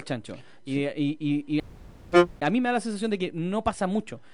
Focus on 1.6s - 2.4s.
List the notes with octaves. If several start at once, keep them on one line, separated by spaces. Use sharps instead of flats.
F3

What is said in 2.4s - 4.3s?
a mí me da la sensación de que no pasa mucho.